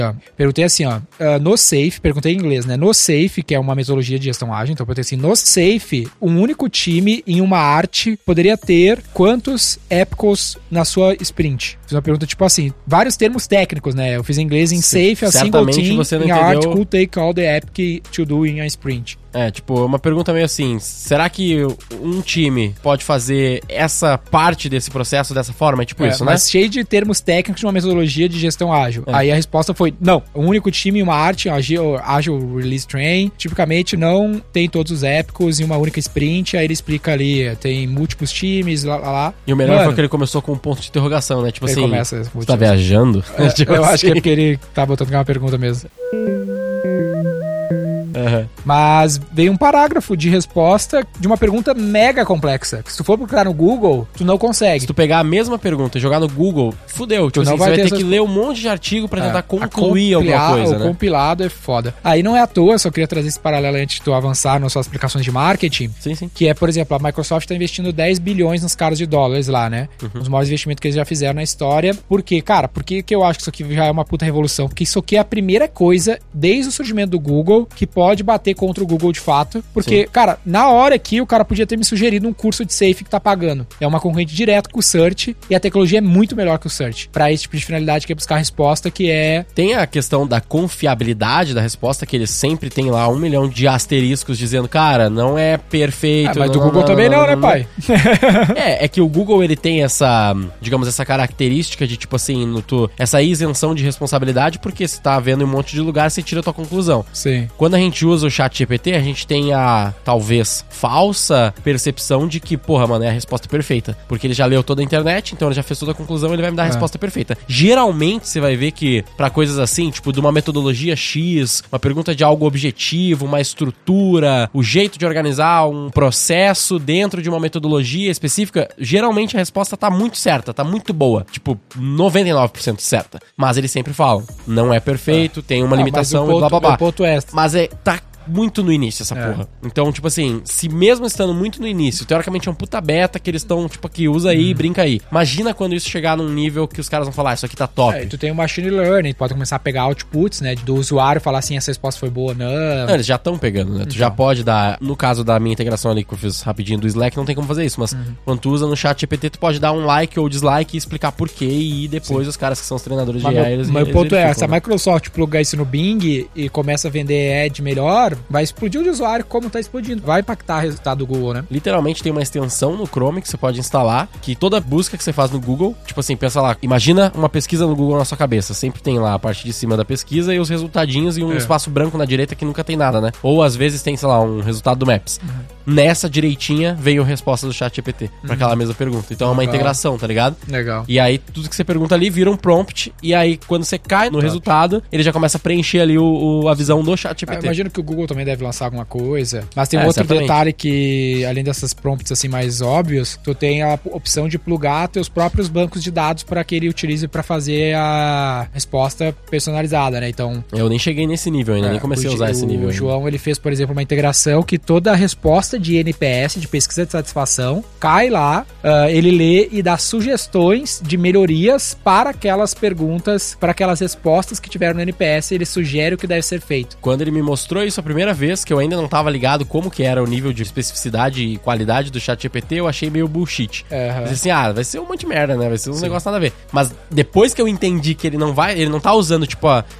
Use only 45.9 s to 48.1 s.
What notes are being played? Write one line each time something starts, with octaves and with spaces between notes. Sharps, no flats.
B4
A3
G3 C5
B4
B4
C5
F#3
E3
D#5
C5
B4
D#5
E3 C5
D#5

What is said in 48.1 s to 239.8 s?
Aham. Mas veio um parágrafo de resposta de uma pergunta mega complexa. Que se tu for procurar no Google, tu não consegue. Se tu pegar a mesma pergunta e jogar no Google, fudeu. Tipo Tu não assim, vai você vai ter ter que ler um monte de artigo pra tentar É, concluir a alguma compilar- coisa, o né? compilado é foda. Aí não é à toa, só queria trazer esse paralelo antes de tu avançar nas suas aplicações de marketing. Sim, sim. Que é, por exemplo, a Microsoft tá investindo 10 bilhões nos caras de dólares lá, né? Uhum. Um dos maiores investimentos que eles já fizeram na história. Por quê? Cara, por que que eu acho que isso aqui já é uma puta revolução? Porque isso aqui é a primeira coisa, desde o surgimento do Google, que pode bater contra o Google de fato. Porque, cara, na hora aqui, o cara podia ter me sugerido um curso de safe que tá pagando. É uma concorrente direto com o Search e a tecnologia é muito melhor que o Search. Pra esse tipo de finalidade que é buscar a resposta, que é Tem a questão da confiabilidade da resposta, que eles sempre tem lá um milhão de asteriscos dizendo, cara, não é perfeito. Ah, mas do não, Google não, também não, né, não, pai? É, é que o Google ele tem essa, digamos, essa característica de tipo assim, no tu, essa isenção de responsabilidade, porque você tá vendo em um monte de lugar, você tira a tua conclusão. Sim. Quando a gente usa o chat GPT, a gente tem a, talvez, falsa percepção de que, porra, mano, é a resposta perfeita. Porque ele já leu toda a internet, então ele já fez toda a conclusão, ele vai me dar a É. resposta perfeita. Geralmente, você vai ver que, pra coisas assim, tipo, de uma metodologia X, uma pergunta de algo objetivo, uma estrutura, o jeito de organizar um processo dentro de uma metodologia específica, geralmente a resposta tá muito certa, tá muito boa. Tipo, 99% certa. Mas eles sempre falam, não é perfeito, tem uma Ah, limitação mas o e blá blá ponto, blá. o ponto é, Mas é, tá muito no início essa É. porra. Então, tipo assim, se mesmo estando muito no início, teoricamente é um puta beta que eles estão, tipo, aqui, usa aí, Uhum. brinca aí. Imagina quando isso chegar num nível que os caras vão falar, "Ah, isso aqui tá top. É, tu tem o machine learning, tu pode começar a pegar outputs, né, do usuário, falar assim, essa resposta foi boa não. Não, eles já estão pegando, né? Tu Então. já pode dar. No caso da minha integração ali que eu fiz rapidinho do Slack, não tem como fazer isso. Mas Uhum. quando tu usa no chat GPT, tu pode dar um like ou dislike e explicar por quê. E depois os caras que são os treinadores Mas de AI, eles, meu eles ponto é, se a né? Microsoft plugar isso no Bing e começa a vender ad melhor, cara, vai explodir o de usuário como tá explodindo. Vai impactar o resultado do Google, né? Literalmente tem uma extensão no Chrome que você pode instalar, que toda busca que você faz no Google, tipo assim, pensa lá, imagina uma pesquisa no Google na sua cabeça. Sempre tem lá a parte de cima da pesquisa e os resultadinhos e um É. espaço branco na direita que nunca tem nada, né? Ou às vezes tem, sei lá, um resultado do Maps. Nessa direitinha veio a resposta do chat GPT pra aquela mesma pergunta. Então é uma Legal. integração, tá ligado? Legal. E aí, tudo que você pergunta ali vira um prompt. E aí, quando você cai no resultado, ele já começa a preencher ali o, o- a visão do chat Ah, GPT. imagino que o Google também deve lançar alguma coisa. Mas tem um É, outro certamente. detalhe que, além dessas prompts assim mais óbvios, tu tem a opção de plugar teus próprios bancos de dados para que ele utilize para fazer a resposta personalizada, né? Então, Eu nem cheguei nesse nível ainda, nem comecei a usar esse nível O ainda. João, ele fez, por exemplo, uma integração que toda a resposta de NPS, de pesquisa de satisfação, cai lá, ah, ele lê e dá sugestões de melhorias para aquelas perguntas, para aquelas respostas que tiveram no NPS, ele sugere o que deve ser feito. Quando ele me mostrou isso a primeira vez, que eu ainda não tava ligado como que era o nível de especificidade e qualidade do chat GPT, eu achei meio bullshit. Pensei assim, ah, vai ser um monte de merda, né? Vai ser uns negócios nada a ver. Mas depois que eu entendi que ele não vai, ele não tá usando, tipo, a.